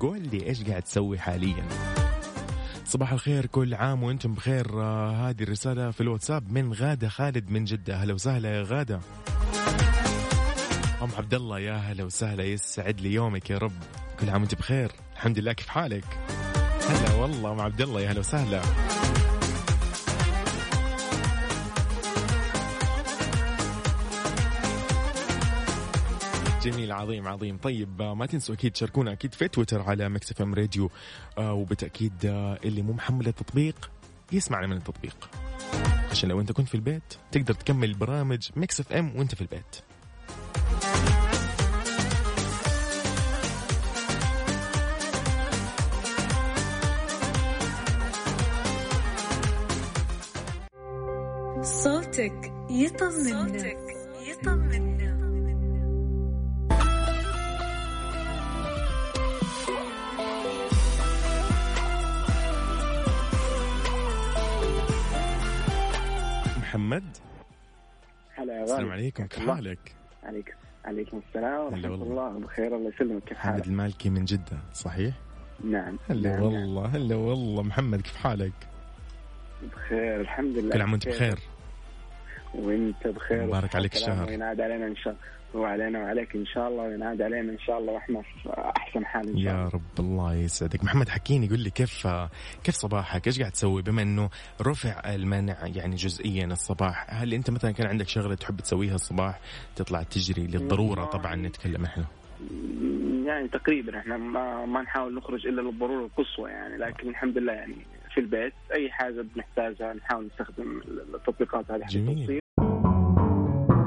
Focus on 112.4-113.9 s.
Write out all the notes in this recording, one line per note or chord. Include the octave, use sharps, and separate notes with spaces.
G1 A3
F2 F#3
E2 G2 A3
C#3
A#2 E3 F3 A3